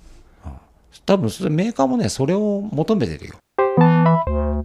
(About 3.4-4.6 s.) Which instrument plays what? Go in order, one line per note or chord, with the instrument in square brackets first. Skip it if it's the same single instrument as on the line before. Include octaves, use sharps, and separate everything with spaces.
[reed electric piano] G4 C5
[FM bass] E3 [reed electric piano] B3 A5
[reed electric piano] E5 B5
[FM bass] D2 [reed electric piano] C5